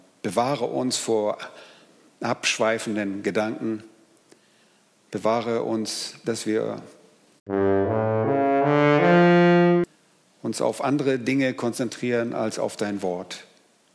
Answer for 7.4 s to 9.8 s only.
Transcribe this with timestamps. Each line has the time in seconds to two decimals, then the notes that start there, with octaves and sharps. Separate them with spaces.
7.49 G2
7.87 A2
8.24 C#3
8.62 D3
8.99 F3